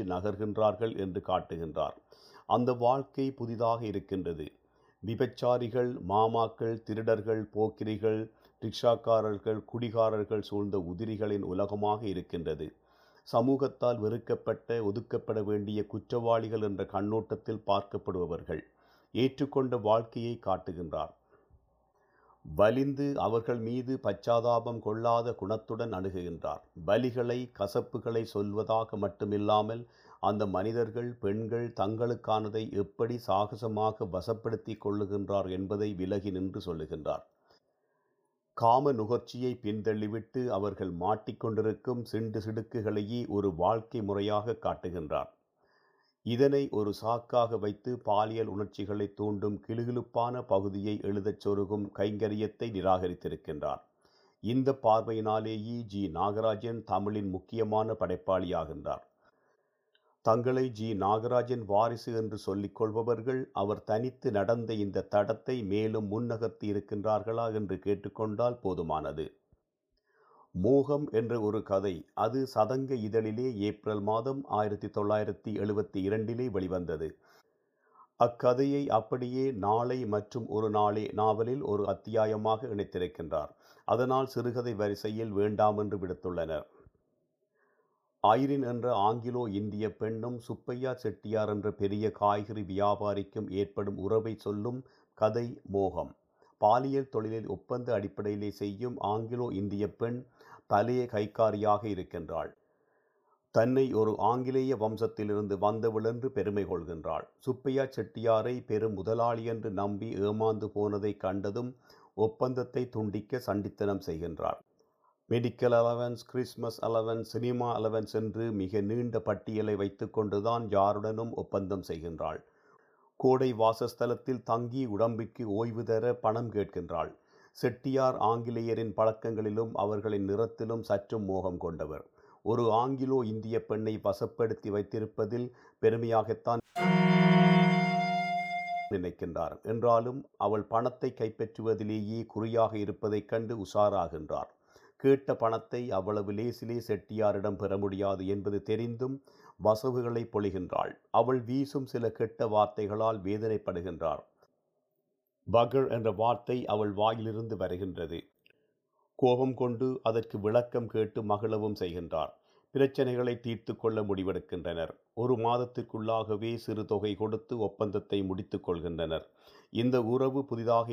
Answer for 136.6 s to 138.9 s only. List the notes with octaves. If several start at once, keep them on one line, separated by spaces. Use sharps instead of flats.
E3 F#3 A#4 F5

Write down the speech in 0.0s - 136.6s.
நகர்கின்றார்கள் என்று காட்டுகின்றார். அந்த வாழ்க்கை புதிதாக இருக்கின்றது. விபச்சாரிகள் மாமாக்கள் திருடர்கள் போக்கிரிகள் ரிக்ஷாக்காரர்கள் குடிகாரர்கள் சூழ்ந்த உதிரிகளின் உலகமாக இருக்கின்றது. சமூகத்தால் வெறுக்கப்பட்ட ஒதுக்கப்பட வேண்டிய குற்றவாளிகள் என்ற கண்ணோட்டத்தில் பார்க்கப்படுபவர்கள் ஏற்றுக்கொண்ட வாழ்க்கையை காட்டுகின்றார். வலிந்து அவர்கள் மீது பச்சாதாபம் கொள்ளாத குணத்துடன் அணுகுகின்றார். பலிகளை கசப்புகளை சொல்வதாக மட்டுமில்லாமல் அந்த மனிதர்கள் பெண்கள் தங்களுக்கானதை எப்படி சாகசமாக வசப்படுத்தி கொள்ளுகின்றார் என்பதை விலகி நின்று சொல்லுகின்றார். காம நுகர்ச்சியை பின்தள்ளிவிட்டு அவர்கள் மாட்டிக்கொண்டிருக்கும் சிண்டு சிடுக்குகளையே ஒரு வாழ்க்கை முறையாக காட்டுகின்றார். இதனை ஒரு சாக்காக வைத்து பாலியல் உணர்ச்சிகளை தூண்டும் கிளுகிழுப்பான பகுதியை எழுதச் சொருகும் கைங்கரியத்தை நிராகரித்திருக்கின்றார். இந்த பார்வையினாலேயே ஜி. நாகராஜன் தமிழின் முக்கியமான படைப்பாளியாகின்றார். தங்களை ஜி. நாகராஜன் வாரிசு என்று சொல்லிக்கொள்பவர்கள் அவர் தனித்து நடந்த இந்த தடத்தை மேலும் முன்னகர்த்தி இருக்கின்றார்களா என்று கேட்டுக்கொண்டால் போதுமானது. மோகம் என்ற ஒரு கதை அது சதங்க இதழிலே ஏப்ரல் மாதம் ஆயிரத்தி தொள்ளாயிரத்தி எழுபத்தி இரண்டிலே வெளிவந்தது. அக்கதையை அப்படியே நாளை மற்றும் ஒரு நாளே நாவலில் ஒரு அத்தியாயமாக இணைத்திருக்கின்றார். அதனால் சிறுகதை வரிசையில் வேண்டாம் என்று விடுத்துள்ளனர். ஐரின் என்ற ஆங்கிலோ இந்திய பெண்ணும் சுப்பையா செட்டியார் என்ற பெரிய காய்கறி வியாபாரிக்கும் ஏற்படும் உறவை சொல்லும் கதை மோகம். பாலியல் தொழிலில் ஒப்பந்த அடிப்படையிலே செய்யும் ஆங்கிலோ இந்திய பெண் பழைய கைக்காரியாக இருக்கின்றாள். தன்னை ஒரு ஆங்கிலேய வம்சத்திலிருந்து வந்தவளென்று பெருமை கொள்கின்றாள். சுப்பையா செட்டியாரை பெரும் முதலாளி என்று நம்பி ஏமாந்து போனதை கண்டதும் ஒப்பந்தத்தை துண்டிக்க சண்டித்தனம் செய்கின்றாள். Medical allowance Christmas allowance cinema allowance என்று மிக நீண்ட பட்டியலை வைத்துக்கொண்டுதான் யாருடனும் ஒப்பந்தம் செய்கின்றாள். கோடை வாசஸ்தலத்தில் தங்கி உடம்பிற்கு ஓய்வு தர பணம் கேட்கின்றாள். செட்டியார் ஆங்கிலேயரின் பழக்கங்களிலும் அவர்களின் நிறத்திலும் சற்றும் மோகம் கொண்டவர். ஒரு ஆங்கிலோ இந்திய பெண்ணை வசப்படுத்தி வைத்திருப்பதில் பெருமையாகத்தான்